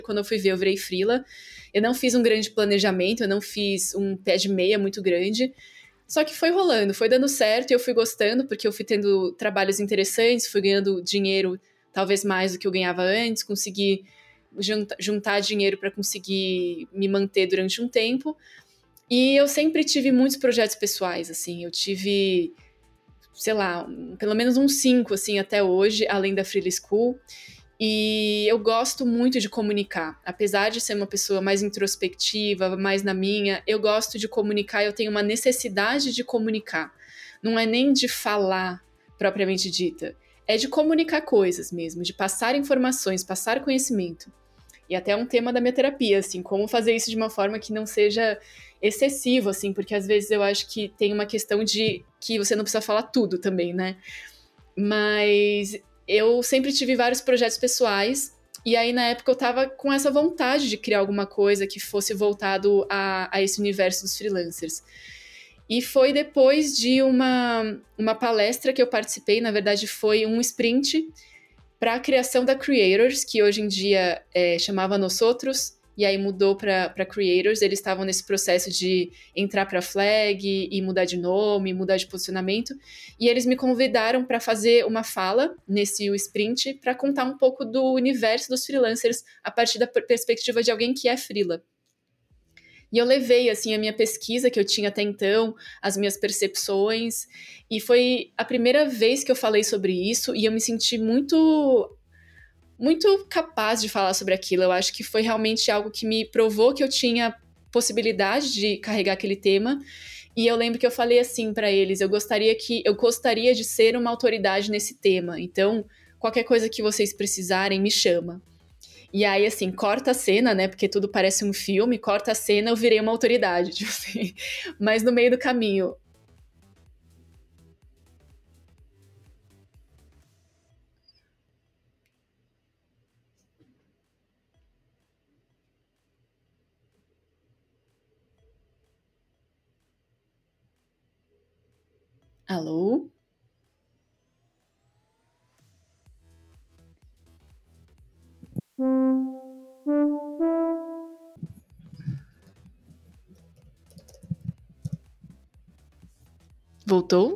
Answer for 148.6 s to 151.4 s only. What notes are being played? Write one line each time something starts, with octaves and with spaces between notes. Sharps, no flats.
C4
D4
E4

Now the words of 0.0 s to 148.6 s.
e quando eu fui ver, eu virei frila. Eu não fiz um grande planejamento, eu não fiz um pé de meia muito grande. Só que foi rolando, foi dando certo e eu fui gostando, porque eu fui tendo trabalhos interessantes, fui ganhando dinheiro, talvez mais do que eu ganhava antes, consegui juntar dinheiro para conseguir me manter durante um tempo. E eu sempre tive muitos projetos pessoais, assim, eu tive, sei lá, pelo menos uns cinco, assim, até hoje, além da Freely School. E eu gosto muito de comunicar. Apesar de ser uma pessoa mais introspectiva, mais na minha, eu gosto de comunicar, eu tenho uma necessidade de comunicar. Não é nem de falar propriamente dita, é de comunicar coisas mesmo, de passar informações, passar conhecimento. E até é um tema da minha terapia, assim, como fazer isso de uma forma que não seja excessivo, assim, porque às vezes eu acho que tem uma questão de que você não precisa falar tudo também, né? Mas eu sempre tive vários projetos pessoais E aí, na época, eu tava com essa vontade de criar alguma coisa que fosse voltado a, a esse universo dos freelancers. E foi depois de uma, uma palestra que eu participei, na verdade, foi um sprint para a criação da Creators, que hoje em dia é, chamava Nós Outros, e aí mudou para Creators. Eles estavam nesse processo de entrar para Flag e mudar de nome, mudar de posicionamento. E eles me convidaram para fazer uma fala nesse sprint para contar um pouco do universo dos freelancers a partir da perspectiva de alguém que é freela. E eu levei, assim, a minha pesquisa que eu tinha até então, as minhas percepções, e foi a primeira vez que eu falei sobre isso, e eu me senti muito muito capaz de falar sobre aquilo. Eu acho que foi realmente algo que me provou que eu tinha possibilidade de carregar aquele tema. E eu lembro que eu falei assim para eles, eu gostaria que eu gostaria de ser uma autoridade nesse tema. Então, qualquer coisa que vocês precisarem, me chama. E aí, assim, corta a cena, né? Porque tudo parece um filme, corta a cena, eu virei uma autoridade, tipo assim. Mas no meio do caminho. Alô?